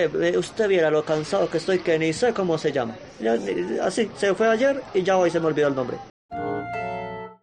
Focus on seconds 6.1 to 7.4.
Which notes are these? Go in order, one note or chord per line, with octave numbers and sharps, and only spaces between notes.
A#1 F2 G#2 D#3 D4 F5
F#3 A4 E5